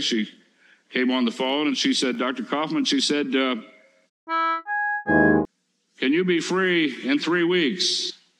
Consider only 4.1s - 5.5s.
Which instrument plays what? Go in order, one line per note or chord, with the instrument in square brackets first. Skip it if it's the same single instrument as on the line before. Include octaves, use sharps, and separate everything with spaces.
[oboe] E4
G#5
[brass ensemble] D#2 E3 G#3 [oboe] G#5